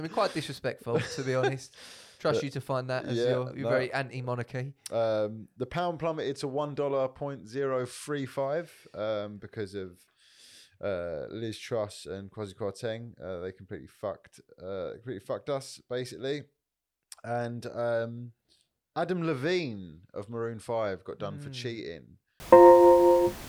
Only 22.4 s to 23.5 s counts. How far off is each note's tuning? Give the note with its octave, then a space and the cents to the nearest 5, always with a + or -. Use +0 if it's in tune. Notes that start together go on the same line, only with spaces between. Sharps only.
F4 +0 C5 +0 A#5 -10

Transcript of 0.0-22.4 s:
I mean, quite disrespectful, to be honest. Trust you to find that as Yeah, you're, you're no. very anti-monarchy. Um, the pound plummeted to one dollar point zero three five um, because of uh, Liz Truss and Kwasi Kwarteng. Uh, they completely fucked, uh, completely fucked us basically. And um, Adam Levine of Maroon Five got done for cheating.